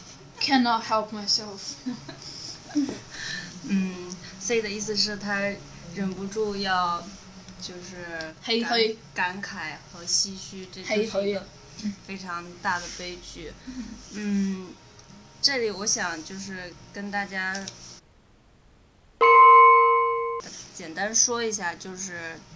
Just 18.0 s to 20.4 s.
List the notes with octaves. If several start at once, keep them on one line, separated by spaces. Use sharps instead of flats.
A#4 C6 C#7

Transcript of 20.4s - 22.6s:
简单说一下，就是。